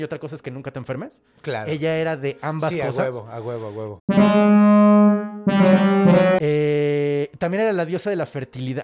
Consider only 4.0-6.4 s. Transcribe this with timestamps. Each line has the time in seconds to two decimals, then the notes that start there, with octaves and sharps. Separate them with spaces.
4.09 G3
4.17 G#3
5.47 G3
5.60 F#3
5.73 G3
6.05 F3
6.12 F#3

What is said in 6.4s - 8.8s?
Eh, también era la diosa de la fertilidad.